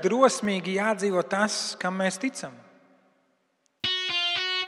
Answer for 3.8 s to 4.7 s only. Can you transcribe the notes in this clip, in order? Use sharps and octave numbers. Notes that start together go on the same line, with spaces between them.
F#4
F4
F#4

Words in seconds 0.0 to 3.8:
drosmīgi jādzīvo tas, kam mēs ticam.